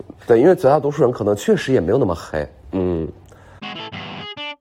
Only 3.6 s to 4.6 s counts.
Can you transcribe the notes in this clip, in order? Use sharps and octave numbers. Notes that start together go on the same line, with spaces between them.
G#3 F#4
E3 A4
E2 G2
G#4
D4